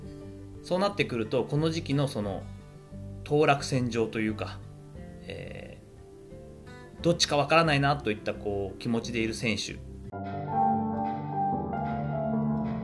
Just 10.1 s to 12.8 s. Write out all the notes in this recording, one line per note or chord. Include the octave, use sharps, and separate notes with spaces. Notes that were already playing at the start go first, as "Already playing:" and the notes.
G2 F5
D3
A5
A3 G5
G2
D4 G5
D3
G3 G5
E2
D2 F5
D3
A3 E5
D2
F1